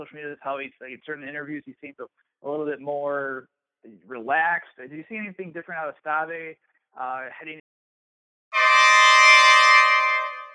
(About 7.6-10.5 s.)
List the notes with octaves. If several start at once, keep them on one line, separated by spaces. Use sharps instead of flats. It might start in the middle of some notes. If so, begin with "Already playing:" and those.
C5 D5 D#5 C6 D6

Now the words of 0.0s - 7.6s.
social media how he's like in certain interviews he seems a, a little bit more relaxed. Did you see anything different out of Stave uh, heading